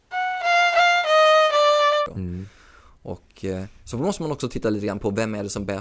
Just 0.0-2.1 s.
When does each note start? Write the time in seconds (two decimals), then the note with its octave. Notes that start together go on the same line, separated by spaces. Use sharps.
0.13 F#5
0.43 F5
0.75 F5
1.06 D#5
1.53 D5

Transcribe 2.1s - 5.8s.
Mm. Och eh, så måste man också titta lite grann på vem är det som bär